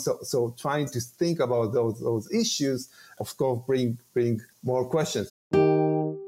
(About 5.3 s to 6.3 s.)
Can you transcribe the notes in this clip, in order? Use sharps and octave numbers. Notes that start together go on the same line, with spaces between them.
D#3 G4